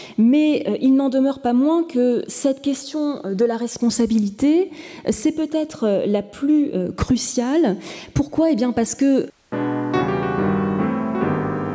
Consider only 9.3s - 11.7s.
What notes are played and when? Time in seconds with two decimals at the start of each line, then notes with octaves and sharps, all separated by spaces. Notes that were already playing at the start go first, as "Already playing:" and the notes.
9.52 B2 G#3 B3 D4
9.94 E2 C#3 E3 G3 F#4
10.08 G4
10.23 F#4
10.37 G1 G2 D#3 G3
10.79 A2 E3 A3 C4 E4
11.15 F#4
11.21 G#1 G2 D#3 G#3 B3 G4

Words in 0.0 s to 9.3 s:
mais euh, il n'en demeure pas moins que cette question euh, de la responsabilité, c'est peut-être la plus cruciale. Pourquoi? Eh bien parce que